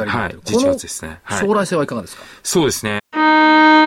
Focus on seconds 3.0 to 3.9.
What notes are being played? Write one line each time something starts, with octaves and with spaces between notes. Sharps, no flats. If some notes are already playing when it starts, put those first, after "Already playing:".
D#4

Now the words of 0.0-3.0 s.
はい。11月ですね。将来性はいかがですか、そうですね。